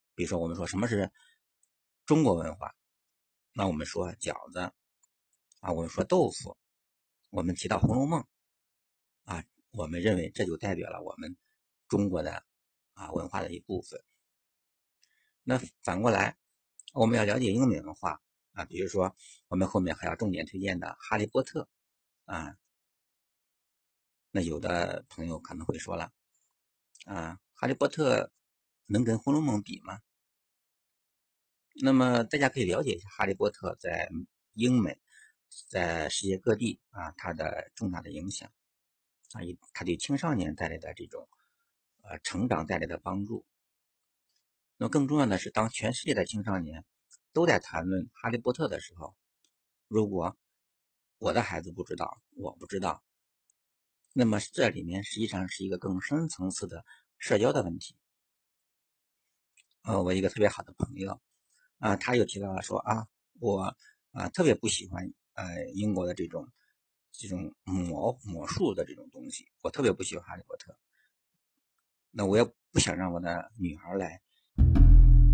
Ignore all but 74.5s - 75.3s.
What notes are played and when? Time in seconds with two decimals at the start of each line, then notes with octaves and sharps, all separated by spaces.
74.58 B1 E2
74.75 E1 D4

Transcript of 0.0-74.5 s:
比如说，我们说什么是中国文化？那我们说饺子啊，我们说豆腐，我们提到《红楼梦》啊。我们认为这就代表了我们中国的啊文化的一部分。那反过来，我们要了解英美文化啊，比如说我们后面还要重点推荐的《哈利波特》啊。那有的朋友可能会说了啊，《哈利波特》能跟《红楼梦》比吗？那么大家可以了解一下《哈利波特》在英美，在世界各地啊它的重大的影响。啊，以他对青少年带来的这种呃成长带来的帮助。那更重要的是，当全世界的青少年都在谈论《哈利波特》的时候，如果我的孩子不知道，我不知道，那么这里面实际上是一个更深层次的社交的问题。呃，我一个特别好的朋友啊，他又提到了说啊，我啊特别不喜欢呃英国的这种。这种魔魔术的这种东西，我特别不喜欢《哈利波特》。那我也不想让我的女孩来